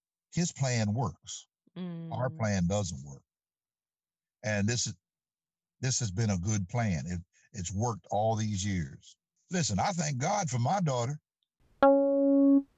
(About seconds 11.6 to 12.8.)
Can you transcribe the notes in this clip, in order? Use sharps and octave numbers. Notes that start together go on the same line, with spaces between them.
C#4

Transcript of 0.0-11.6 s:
his plan works. Mm. Our plan doesn't work. And this is this has been a good plan. It, it's worked all these years. Listen, I thank God for my daughter.